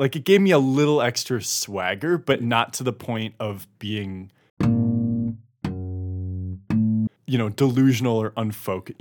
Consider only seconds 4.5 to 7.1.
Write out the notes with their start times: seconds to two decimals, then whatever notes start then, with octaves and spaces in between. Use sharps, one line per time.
4.60 G#1 A#2
5.64 F#2
6.70 A2